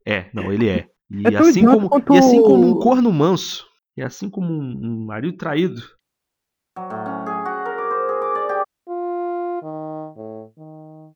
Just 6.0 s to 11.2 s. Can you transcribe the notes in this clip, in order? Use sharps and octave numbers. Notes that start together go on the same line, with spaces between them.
F#3
A2
C#4
G#4
F#4
A#4
D6
C5
G#4
D6
D5
G4
F4
D#3
A2
D#3